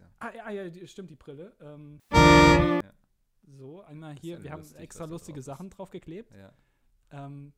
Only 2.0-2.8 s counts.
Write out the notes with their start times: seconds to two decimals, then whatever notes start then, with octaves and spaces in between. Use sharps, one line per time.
2.14 E1 C2 D#3 F3 D4 A#4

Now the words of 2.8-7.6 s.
Ja. So, einmal hier. Wir haben lustig, extra was da lustige drauf. Sachen draufgeklebt. Ja. Ähm,